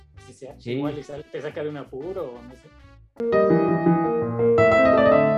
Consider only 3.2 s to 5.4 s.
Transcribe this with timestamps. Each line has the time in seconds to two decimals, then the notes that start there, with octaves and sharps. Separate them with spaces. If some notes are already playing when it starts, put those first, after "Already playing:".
Already playing: A#3
3.32 G3 D#5
3.50 E3
3.68 E3
3.86 E3
4.04 A#3
4.22 A#2
4.39 A#3
4.58 A2 E5
4.72 C4 E5
4.85 D#5
4.93 A3 D5
5.06 D#5
5.11 D3 E5